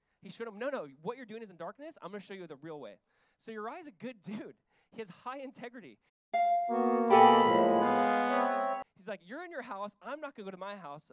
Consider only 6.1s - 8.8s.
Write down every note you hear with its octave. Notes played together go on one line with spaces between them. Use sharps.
F5
A#3 B3 F#4
B2 G4 A4 D#5 G#5 A5 B5
A2 F3 G#3 A#3
B3 F5
C4 C#5 E5